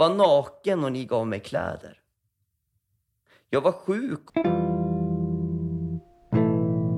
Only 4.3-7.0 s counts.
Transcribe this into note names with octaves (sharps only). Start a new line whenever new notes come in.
E4
F2 E3 G3 F4
B1 A2 E3 A3